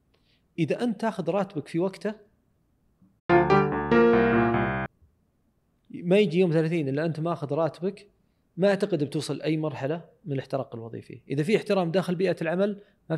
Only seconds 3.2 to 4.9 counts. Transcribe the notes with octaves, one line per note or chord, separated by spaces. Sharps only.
D2 F3 F4
D3 G3 G4
D2
F3 A#3 A#4
C2
A#2
C2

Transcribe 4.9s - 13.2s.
ما يجي يوم 30 إلا أنت ماخذ راتبك ما أعتقد بتوصل أي مرحلة من الاحتراق الوظيفي، إذا في احترام داخل بيئة العمل ما